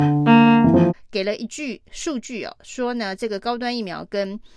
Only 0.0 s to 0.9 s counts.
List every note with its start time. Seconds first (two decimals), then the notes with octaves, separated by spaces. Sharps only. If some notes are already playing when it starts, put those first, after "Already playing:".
Already playing: D3
0.26 A#3
0.64 E3
0.74 F3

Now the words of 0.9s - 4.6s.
给了一句数据哦，说呢，这个高端疫苗跟